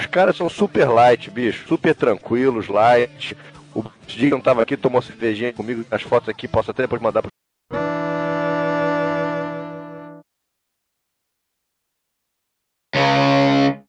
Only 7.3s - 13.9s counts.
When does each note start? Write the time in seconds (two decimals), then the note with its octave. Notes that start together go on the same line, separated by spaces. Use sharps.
7.72 E3 D4
12.95 C#2 C#3